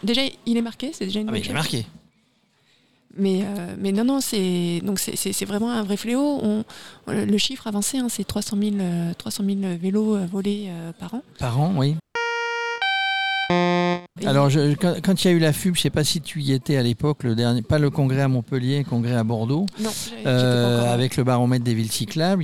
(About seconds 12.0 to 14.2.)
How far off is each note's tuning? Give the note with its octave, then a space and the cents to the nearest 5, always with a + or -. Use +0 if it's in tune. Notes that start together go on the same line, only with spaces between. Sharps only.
A#4 +10
G5 -20
F3 +15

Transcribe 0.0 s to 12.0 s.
Déjà, il est marqué, c'est déjà une ah mais il est marqué Mais, euh, mais non, non, c'est donc c'est- vraiment un vrai fléau. On- le chiffre avancé, hein, c'est 300 000, euh, 300 000 vélos euh, volés euh, par an. Par an, oui.